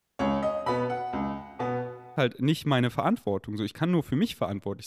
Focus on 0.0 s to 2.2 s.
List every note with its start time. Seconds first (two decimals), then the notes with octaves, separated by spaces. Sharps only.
0.19 C#2 C#5
0.43 D#5
0.66 B2 B3 B5
0.90 F#5
1.13 C#2
1.59 B2 B3